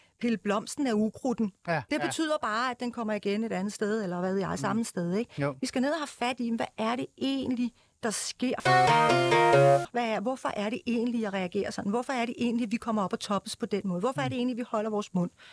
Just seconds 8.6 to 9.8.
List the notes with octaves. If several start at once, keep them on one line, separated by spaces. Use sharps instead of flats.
C3 F#4
D#3 A#3 D#4
C3 F4
D#3 A#3
C#3